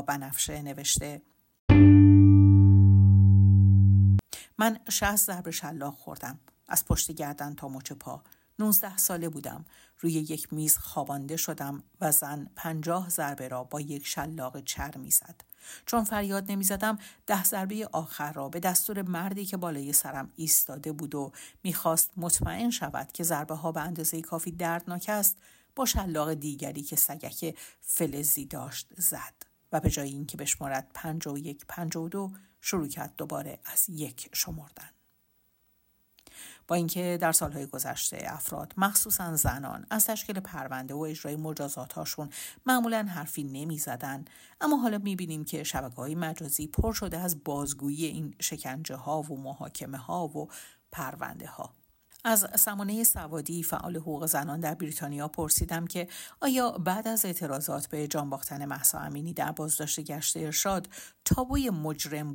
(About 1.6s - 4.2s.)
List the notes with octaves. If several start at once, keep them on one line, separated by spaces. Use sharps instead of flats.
G2 D4